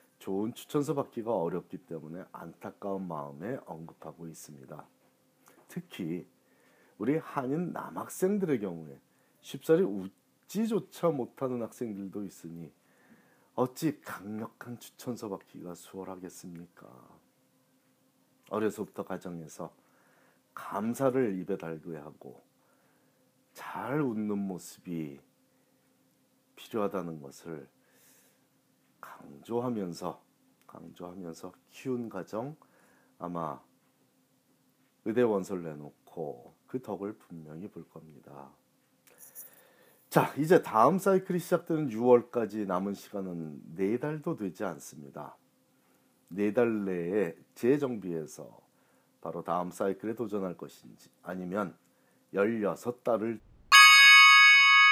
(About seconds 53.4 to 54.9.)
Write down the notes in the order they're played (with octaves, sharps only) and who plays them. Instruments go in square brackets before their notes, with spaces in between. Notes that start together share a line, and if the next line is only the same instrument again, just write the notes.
[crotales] C#6 D#6 G#6 C#7 F#7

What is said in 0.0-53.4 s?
좋은 추천서 받기가 어렵기 때문에 안타까운 마음에 언급하고 있습니다. 특히 우리 한인 남학생들의 경우에 쉽사리 웃지조차 못하는 학생들도 있으니 어찌 강력한 추천서 받기가 수월하겠습니까? 어려서부터 가정에서 감사를 입에 달게 하고 잘 웃는 모습이 필요하다는 것을 강조하면서 강조하면서 키운 가정 아마 의대 원서를 내놓고 그 덕을 분명히 볼 겁니다. 자, 이제 다음 사이클이 시작되는 6월까지 남은 시간은 네 달도 되지 않습니다. 네달 내에 재정비해서 바로 다음 사이클에 도전할 것인지 아니면 16달을